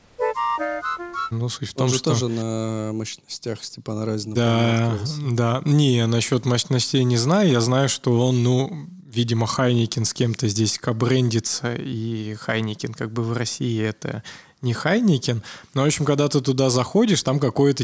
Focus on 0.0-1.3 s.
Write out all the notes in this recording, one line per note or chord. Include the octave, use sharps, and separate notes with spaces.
A4 B4 D5
A#5 C6 D6
D#4 D5 F5
C6 D#6 E6 F#6
F4
C#6 E6 F6